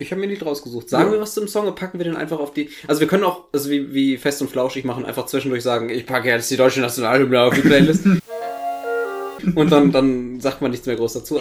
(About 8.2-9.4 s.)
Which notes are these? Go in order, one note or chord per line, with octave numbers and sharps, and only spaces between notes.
A#3 E5
F3 A#3 C#4 F5
F5
A#4
G4